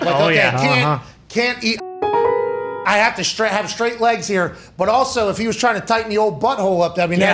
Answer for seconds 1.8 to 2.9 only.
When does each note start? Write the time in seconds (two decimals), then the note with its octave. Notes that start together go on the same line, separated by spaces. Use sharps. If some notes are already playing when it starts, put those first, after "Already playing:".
Already playing: F#4
2.02 G#4 G#5
2.13 A#4 A#5
2.24 B4 B5